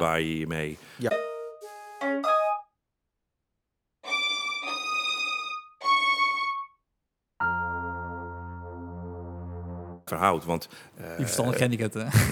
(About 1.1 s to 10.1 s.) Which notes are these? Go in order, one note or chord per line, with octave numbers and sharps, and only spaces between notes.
A#4 D#5
G#4
C#4
D#5 G#5 D#6
D6
D#6
C#6
F2 A#5 F6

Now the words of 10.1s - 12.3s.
verhoudt. Want eh, Die verstandig gehandicapten.